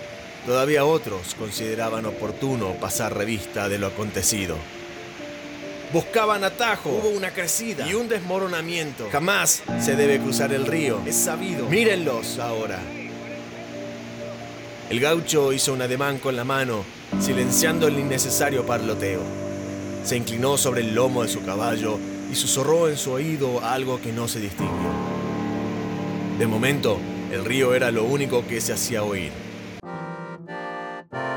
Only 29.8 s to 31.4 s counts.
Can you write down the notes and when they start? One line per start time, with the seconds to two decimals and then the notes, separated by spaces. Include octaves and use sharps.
29.83 F3 G3 C4 G4 A#4
29.93 E3
30.04 E3
30.48 F3 A#3 D4 G4 D5
31.12 C3 A3 C4 F4 A#4 D5